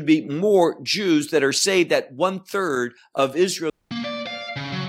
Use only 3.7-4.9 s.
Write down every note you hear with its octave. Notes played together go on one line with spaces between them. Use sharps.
A#3
D5
F5
C#3
F#3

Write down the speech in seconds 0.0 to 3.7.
to be more Jews that are saved that one third of Israel